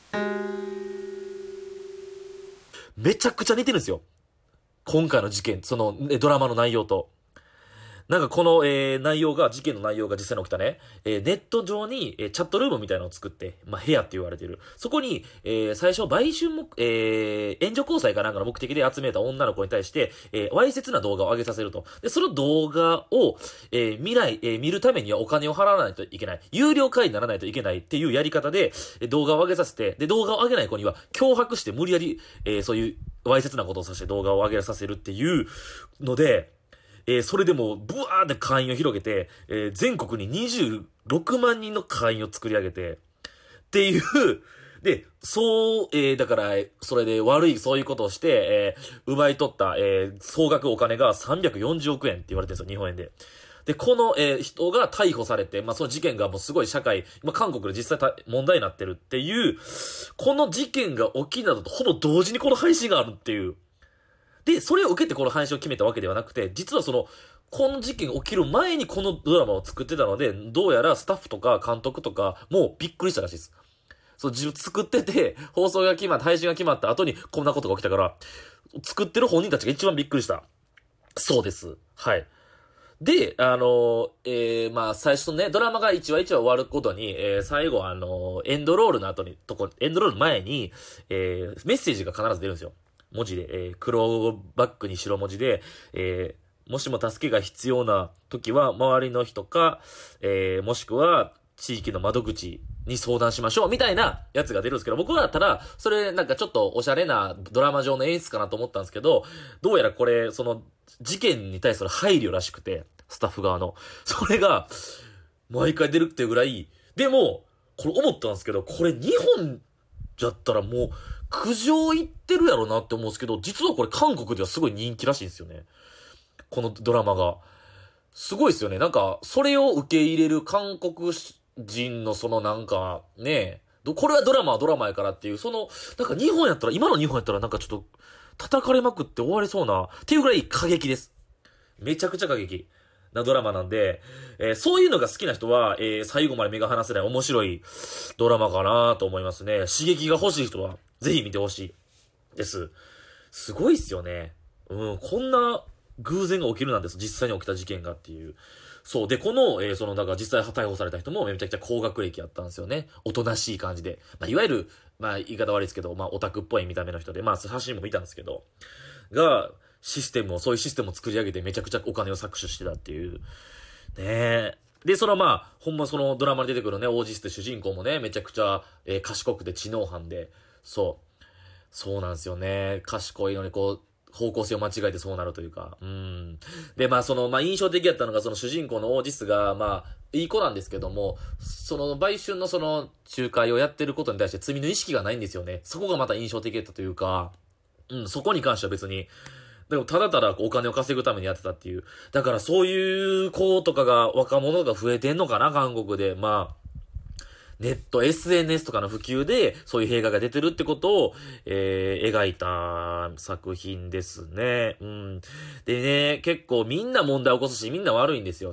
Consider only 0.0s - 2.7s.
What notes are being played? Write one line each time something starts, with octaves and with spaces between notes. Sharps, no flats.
G#3 F#4 G4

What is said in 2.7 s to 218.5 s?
めちゃくちゃ似てるんですよ。今回の事件、その、えドラマの内容と。なんかこの、えー、内容が、事件の内容が実際に起きたね、えー、ネット上に、えー、チャットルームみたいなのを作って、まあ、部屋って言われてる。そこに、えー、最初、売春も、えー、援助交際かなんかの目的で集めた女の子に対して、えー、わいせつな動画を上げさせると。で、その動画を、えー、見ない、えー、見るためにはお金を払わないといけない。有料会にならないといけないっていうやり方で、え、動画を上げさせて、で、動画を上げない子には、脅迫して無理やり、えー、そういう、わいせつなことをさせて動画を上げさせるっていうので、えー、それでも、ブワーって会員を広げて、えー、全国に26万人の会員を作り上げて、っ ていう、で、そう、えー、だから、それで悪い、そういうことをして、えー、奪い取った、えー、総額お金が340億円って言われてるんですよ、日本円で。で、この、えー、人が逮捕されて、まあ、その事件がもうすごい社会、まあ、韓国で実際問題になってるっていう、この事件が起きたのとほぼ同時にこの配信があるっていう。で、それを受けてこの配信を決めたわけではなくて、実はその、この事件起きる前にこのドラマを作ってたので、どうやらスタッフとか監督とかもうびっくりしたらしいです。そう、自分作ってて、放送が決まった、配信が決まった後にこんなことが起きたから、作ってる本人たちが一番びっくりした。そうです。はい。で、あのえー、まあ、最初ね、ドラマが1話1話終わることに、えー、最後あのエンドロールの後に、とこ、エンドロール前に、えー、メッセージが必ず出るんですよ。文字で、えー、黒バックに白文字で、えー、もしも助けが必要な時は、周りの人か、えー、もしくは、地域の窓口に相談しましょう、みたいなやつが出るんですけど、僕はただ、それなんかちょっとおしゃれなドラマ上の演出かなと思ったんですけど、どうやらこれ、その、事件に対する配慮らしくて、スタッフ側の。それが、毎回出るっていうぐらい、でも、これ思ったんですけど、これ日本じゃったらもう、苦情言ってるやろなって思うんですけど、実はこれ韓国ではすごい人気らしいんですよね。このドラマが。すごいですよね。なんか、それを受け入れる韓国人のそのなんか、ねこれはドラマはドラマやからっていう、その、なんか日本やったら、今の日本やったらなんかちょっと、叩かれまくって終わりそうな、っていうぐらい過激です。めちゃくちゃ過激なドラマなんで、えー、そういうのが好きな人は、えー、最後まで目が離せない面白いドラマかなと思いますね。刺激が欲しい人は、ぜひ見てほしいです。すごいっすよね。うん、こんな偶然が起きるなんです。実際に起きた事件がっていう。そう。で、この、えー、その、だから実際逮捕された人もめちゃくちゃ高学歴やったんですよね。おとなしい感じで。まあ、いわゆる、まあ、言い方悪いですけど、まあ、オタクっぽい見た目の人で、まあ、写真も見たんですけど、が、システムを、そういうシステムを作り上げてめちゃくちゃお金を搾取してたっていう。ねえ。で、そのまあ、ほんまそのドラマに出てくるね、オージスって主人公もね、めちゃくちゃ、えー、賢くて知能犯で、そう。そうなんですよね。賢いのにこう、方向性を間違えてそうなるというか。うん。で、まあその、まあ印象的やったのがその主人公のオージスが、まあ、いい子なんですけども、その売春のその仲介をやってることに対して罪の意識がないんですよね。そこがまた印象的だったというか、うん、そこに関しては別に、でも、ただただお金を稼ぐためにやってたっていう。だからそういう子とかが、若者が増えてんのかな、韓国で。まあ、ネット、SNS とかの普及で、そういう映画が出てるってことを、えー、描いた作品ですね。うん。でね、結構みんな問題起こすし、みんな悪いんですよ。